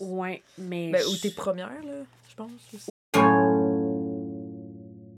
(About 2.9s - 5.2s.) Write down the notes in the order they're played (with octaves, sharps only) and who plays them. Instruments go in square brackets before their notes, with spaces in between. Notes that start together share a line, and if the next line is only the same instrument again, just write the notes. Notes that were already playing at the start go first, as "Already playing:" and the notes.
[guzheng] F#2 A2 F3 C#5 G#5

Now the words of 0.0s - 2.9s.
ouais mais Ben, ou tes premières, là, je pense aussi.